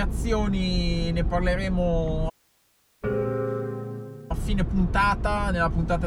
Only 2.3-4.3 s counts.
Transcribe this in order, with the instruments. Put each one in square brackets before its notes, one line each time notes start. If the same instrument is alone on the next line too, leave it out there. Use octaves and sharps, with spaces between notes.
[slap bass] A#2 D3 G#3 [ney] C4 [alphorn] G4 [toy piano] G#4 B4 C5